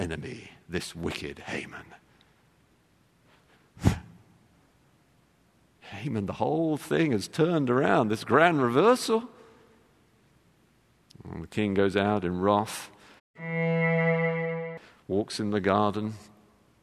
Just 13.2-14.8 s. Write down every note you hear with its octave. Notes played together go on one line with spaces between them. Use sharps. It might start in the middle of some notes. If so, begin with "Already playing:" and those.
E3